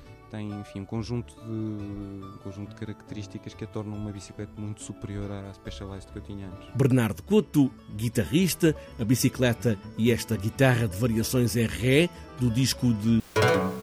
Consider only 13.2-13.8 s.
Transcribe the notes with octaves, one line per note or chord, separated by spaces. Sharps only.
A2
B2
E3
F#2